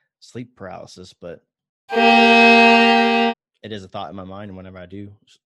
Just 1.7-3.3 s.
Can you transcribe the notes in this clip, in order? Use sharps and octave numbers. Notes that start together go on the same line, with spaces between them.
A#3 G4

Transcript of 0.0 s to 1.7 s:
sleep paralysis, but